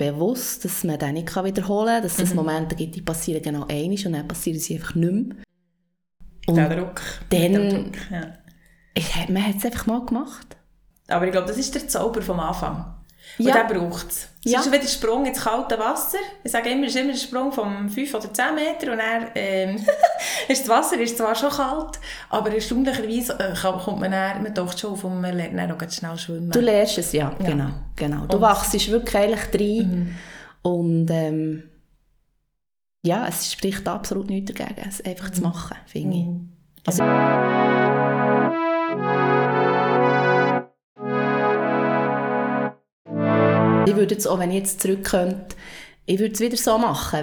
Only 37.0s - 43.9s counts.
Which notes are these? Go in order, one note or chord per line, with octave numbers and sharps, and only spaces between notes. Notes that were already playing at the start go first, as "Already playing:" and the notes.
Already playing: C#3 G#3 B3 E4
F#4
E4
C#3 F#3 B3 G#4
A4
B4
C#3 G#3 B3 G#4
E4
A2 E3 A3 D4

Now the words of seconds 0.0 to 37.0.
bewusst, dass man den nicht wiederholen kann, dass es mhm. Momente gibt, die passieren genau einmal und dann passieren sie einfach nicht mehr. Und der Druck. Dann, Druck, ja. ich, man hat es einfach mal gemacht. Aber ich glaube, das ist der Zauber vom Anfang. Und ja. den braucht es. Es ja. ist wieder ein Sprung ins kalte Wasser. Ich sage immer, es ist immer ein Sprung von 5 oder 10 Meter und dann ähm, ist das Wasser ist zwar schon kalt, aber erstaunlicherweise äh, kommt man dann, man taucht schon auf und man lernt dann auch schnell schwimmen. Du lernst es, ja, ja. genau. genau. Du und, wachst wirklich eigentlich rein mhm. und ähm, ja, es spricht absolut nichts dagegen, es einfach mhm. zu machen, finde ich. Mhm. Also